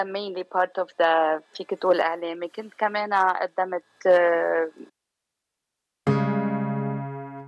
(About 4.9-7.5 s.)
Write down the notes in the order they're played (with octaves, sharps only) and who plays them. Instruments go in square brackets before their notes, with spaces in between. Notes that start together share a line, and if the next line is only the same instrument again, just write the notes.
[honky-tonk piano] C#3 [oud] G3 G#3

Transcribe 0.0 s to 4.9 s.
mainly part of the فيك تقول اعلامي كنت كمان قدمت آه،